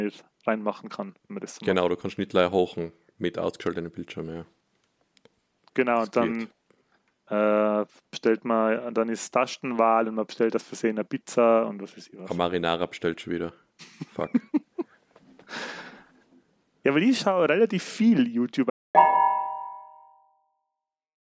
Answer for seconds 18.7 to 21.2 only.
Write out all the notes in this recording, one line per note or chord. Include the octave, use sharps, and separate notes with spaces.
D#5 G5 A#5 B5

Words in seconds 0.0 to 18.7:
nicht reinmachen kann, wenn man das so macht. Genau, du kannst nicht gleich hochen mit ausgeschalteten Bildschirm, ja. Genau, das dann äh, bestellt man, dann ist Tastenwahl und man bestellt das Versehen eine Pizza und was weiß ich was. Marinara bestellt schon wieder. Fuck. Ja, weil ich schaue relativ viel YouTube